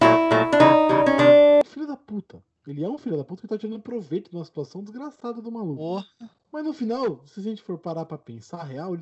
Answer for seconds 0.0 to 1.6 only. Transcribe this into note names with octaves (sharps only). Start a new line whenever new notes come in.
A#2 F#3 A3 E4
A#2 F#3 A3
D4
C#3 E3 G3 D#4
C#3 E3 G3
C#4
C3 D#3 G3 D4